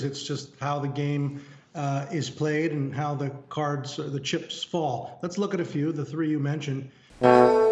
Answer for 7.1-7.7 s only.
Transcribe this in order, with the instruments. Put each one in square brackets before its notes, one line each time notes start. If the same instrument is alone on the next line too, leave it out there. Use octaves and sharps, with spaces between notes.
[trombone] B2 [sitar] A3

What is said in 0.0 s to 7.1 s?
It's just how the game uh, is played and how the cards, or the chips fall. Let's look at a few, the three you mentioned.